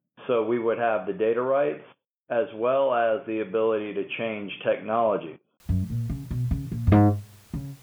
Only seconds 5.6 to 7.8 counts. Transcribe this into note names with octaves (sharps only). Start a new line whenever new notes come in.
F#2
A#2
C#3
B2
C#3
A#2
F#2
G#2
C#3